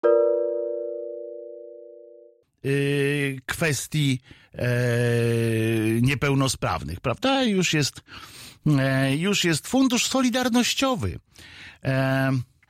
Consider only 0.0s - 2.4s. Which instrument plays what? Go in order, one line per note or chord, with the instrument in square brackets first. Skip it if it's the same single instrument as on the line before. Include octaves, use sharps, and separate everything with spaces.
[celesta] F4 A#4 B4 D5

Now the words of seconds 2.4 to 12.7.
Y, kwestii e, niepełnosprawnych, prawda? Już jest, e, już jest fundusz solidarnościowy. E,